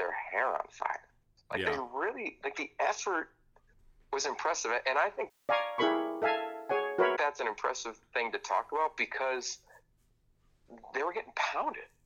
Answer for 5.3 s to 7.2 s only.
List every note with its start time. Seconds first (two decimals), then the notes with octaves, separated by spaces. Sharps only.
5.49 D5 F5 G#5 A#5 C#6
5.78 E4 G4 G#4 A#4 B5 C#6
6.22 A4 E5 F5 G#5 A5
6.69 G#4 C#5 F#5 G#5
6.98 F#4 A#4 B4 C#5 E5 B5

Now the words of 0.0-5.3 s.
their hair on fire. Like they really, like the effort was impressive, and I think